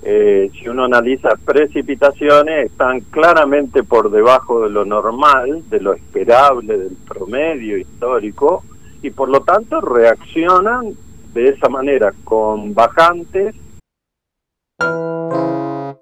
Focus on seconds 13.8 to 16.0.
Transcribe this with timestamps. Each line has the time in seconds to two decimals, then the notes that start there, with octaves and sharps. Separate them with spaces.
14.81 E3 B4 F6
15.31 C#3 E4 C5